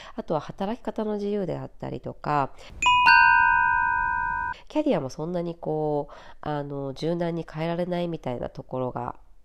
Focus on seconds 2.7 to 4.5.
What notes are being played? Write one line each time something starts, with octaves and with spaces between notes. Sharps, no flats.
B5 D#7
A#5 F#6 G6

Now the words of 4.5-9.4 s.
キャリアもそんなにこう、あの、柔軟に変えられないみたいなところが